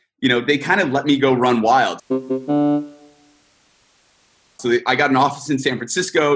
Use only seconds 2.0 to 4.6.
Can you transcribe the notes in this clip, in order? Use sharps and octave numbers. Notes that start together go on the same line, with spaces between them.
C3
C3
D3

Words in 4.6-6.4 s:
So they, I got an office in San Francisco.